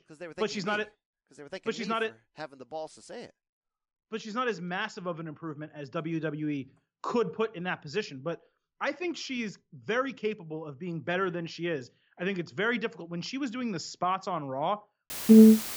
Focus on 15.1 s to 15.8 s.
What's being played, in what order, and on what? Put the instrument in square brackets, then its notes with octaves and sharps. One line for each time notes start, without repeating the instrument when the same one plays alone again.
[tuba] A3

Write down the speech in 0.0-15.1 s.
because they were but thinking she's not me. a- because they were thinking but she's not for having the balls to say it. But she's not as massive of an improvement as WWE could put in that position. But I think she's very capable of being better than she is. I think it's very difficult. When she was doing the spots on Raw,